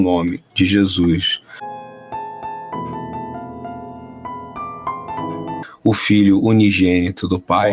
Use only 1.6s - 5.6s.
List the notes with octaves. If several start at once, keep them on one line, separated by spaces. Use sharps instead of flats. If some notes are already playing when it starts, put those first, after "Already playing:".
Already playing: B2 A3 C5 G#5
A5
A5
F1 E2 B2 A3 E4 B5
A5
A5
F5
F5
B5
D6
C6
A5
G#1 G#2 E3 B5
A5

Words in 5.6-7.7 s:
o Filho unigênito do Pai.